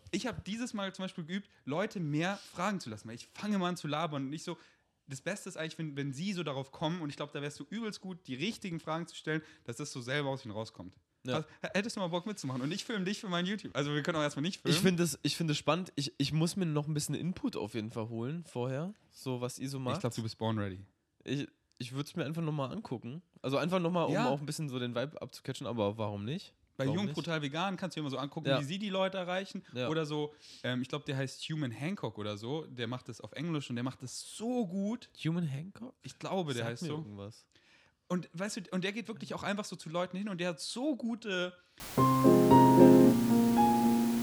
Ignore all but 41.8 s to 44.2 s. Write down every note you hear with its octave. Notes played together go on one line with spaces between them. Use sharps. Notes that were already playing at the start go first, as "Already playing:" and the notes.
C3 C6
F3 G#3 C4
C3 A#5
F3 G#3 C4
A#2
A#3
A#2 G#5
A#3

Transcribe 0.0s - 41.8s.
ich habe dieses Mal zum Beispiel geübt, Leute mehr fragen zu lassen, weil ich fange mal an zu labern und nicht so. Das Beste ist eigentlich, wenn, wenn sie so darauf kommen, und ich glaube, da wärst du übelst gut, die richtigen Fragen zu stellen, dass das so selber aus ihnen rauskommt. Ja. Was- hättest du mal Bock mitzumachen? Und ich filme dich für mein YouTube. Also, wir können auch erstmal nicht filmen. Ich finde es ich find spannend. Ich, ich muss mir noch ein bisschen Input auf jeden Fall holen vorher. So, was ihr so macht. ich glaube, du bist born ready. Ich, ich würde es mir einfach nochmal angucken. Also einfach nochmal, um Ja. auch ein bisschen so den Vibe abzucatchen, aber warum nicht? Bei warum Jung nicht? Brutal Vegan kannst du dir immer so angucken, Ja. wie sie die Leute erreichen. Ja. Oder so, ähm, ich glaube, der heißt Human Hancock oder so. Der macht das auf Englisch und der macht das so gut. Human Hancock? Ich glaube, der Sag heißt mir so. irgendwas. Und weißt du, und der geht wirklich auch einfach so zu Leuten hin und der hat so gute